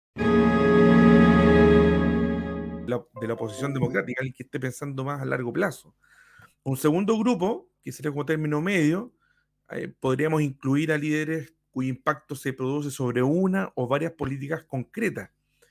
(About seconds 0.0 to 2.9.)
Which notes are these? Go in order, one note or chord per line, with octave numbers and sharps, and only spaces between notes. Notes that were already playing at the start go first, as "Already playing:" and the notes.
D#2 A2 F3 A3 C#4 G#4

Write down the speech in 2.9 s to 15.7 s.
la, oposición democrática, alguien que esté pensando más a largo plazo. Un segundo grupo, que sería como término medio, eh, podríamos incluir a líderes cuyo impacto se produce sobre una o varias políticas concretas.